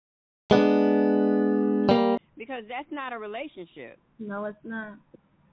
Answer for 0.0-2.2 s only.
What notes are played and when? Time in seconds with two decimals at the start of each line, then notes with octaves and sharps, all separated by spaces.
0.51 G#3 B3 D4
1.89 G3 A#3